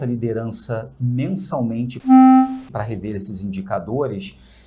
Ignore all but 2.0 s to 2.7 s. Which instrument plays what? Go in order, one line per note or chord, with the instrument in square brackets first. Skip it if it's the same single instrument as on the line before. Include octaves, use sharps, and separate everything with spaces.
[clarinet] C4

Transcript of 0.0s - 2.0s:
liderança mensalmente